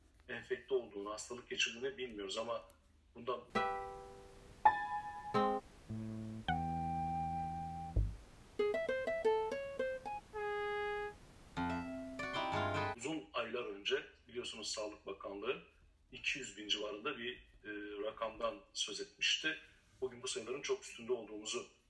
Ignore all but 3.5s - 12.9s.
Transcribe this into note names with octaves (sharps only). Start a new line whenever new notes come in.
G4 B4 E5
G#5 B5 A6
G#3 C4
A2
E2 F#5 G5
G#1
G#4
E5
C5
E5
A4
C#5
C5
G#5
G#4
F2
E5
F#4 D5
D#4 E4 G4 G5 C6
G2 G#3 D#4 F4
G#4 A4 B4 D#5 E5 G5